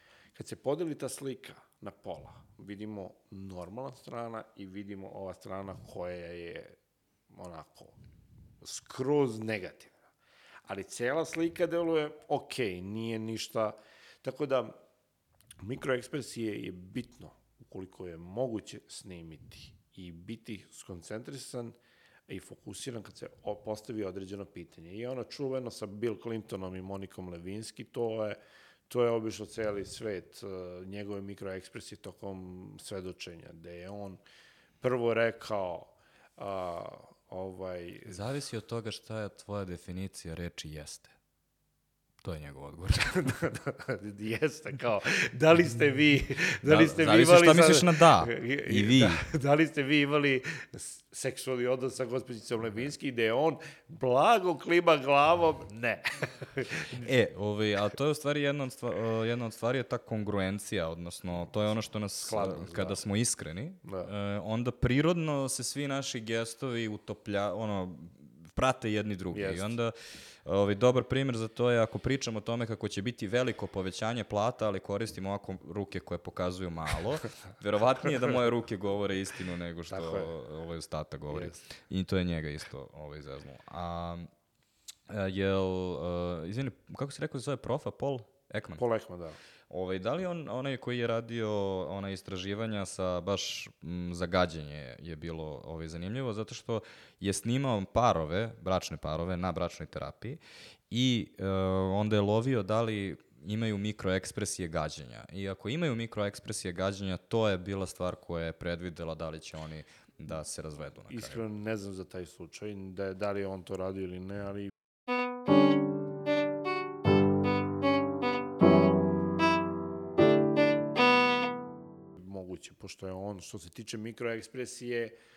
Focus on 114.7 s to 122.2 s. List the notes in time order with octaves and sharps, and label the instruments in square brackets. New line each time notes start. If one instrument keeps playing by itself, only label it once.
[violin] B3
[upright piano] D3 G3 D4 [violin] C#4
[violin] D4
F#4
[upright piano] G2 D3 G3 [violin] A4
[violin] B3
C#4
B3
[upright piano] F#2 E3 G3 B3 E4 [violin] C#4
[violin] E4
[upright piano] D3 A3 E4 G4 [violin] D4
[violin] D4
B3